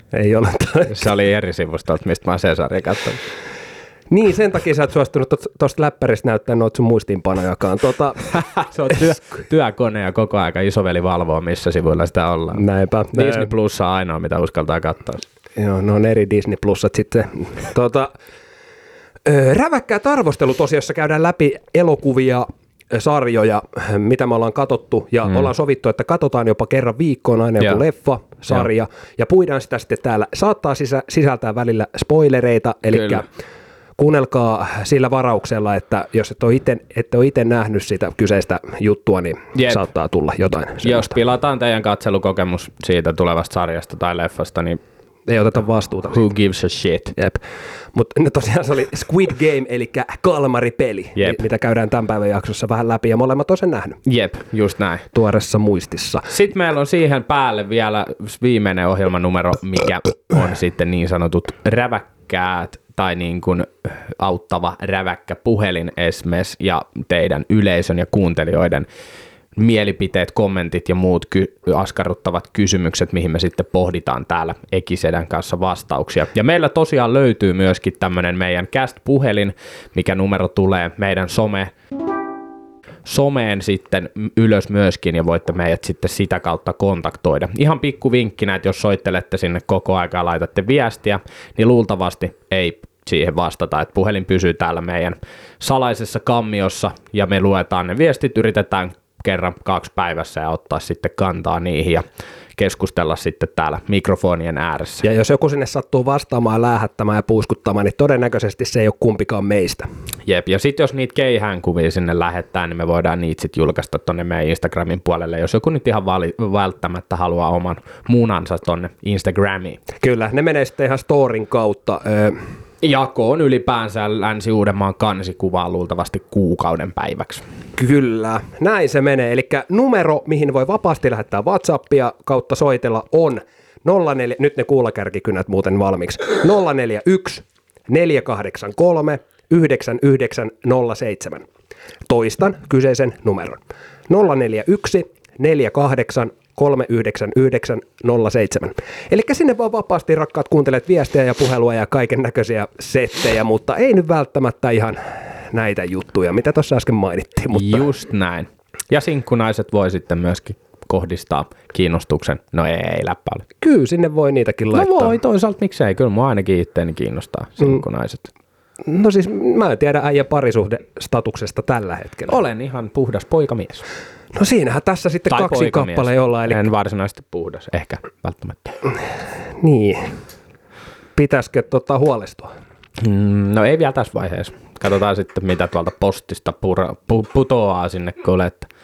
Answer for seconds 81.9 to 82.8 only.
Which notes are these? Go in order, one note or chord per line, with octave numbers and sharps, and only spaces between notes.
C#4
E4
G4